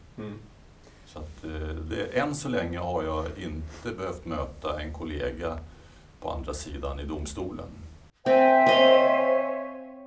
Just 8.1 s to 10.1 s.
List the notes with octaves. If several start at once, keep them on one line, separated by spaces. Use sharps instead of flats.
C4 C5 E5 G5 G#5
C4 C#5 D#5 F5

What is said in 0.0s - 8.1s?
Mm. Så att, det, än så länge har jag inte behövt möta en kollega på andra sidan i domstolen.